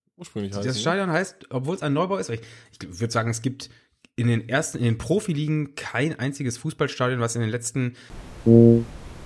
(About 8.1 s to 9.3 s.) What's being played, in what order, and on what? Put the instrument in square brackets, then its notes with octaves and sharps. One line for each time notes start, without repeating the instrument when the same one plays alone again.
[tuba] A#2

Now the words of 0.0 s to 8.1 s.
ursprünglich heißen. Das ne? Stadion heißt, obwohl es ein Neubau ist, ich, ich würde sagen, es gibt in den ersten, in den Profiligen kein einziges Fußballstadion, was in den letzten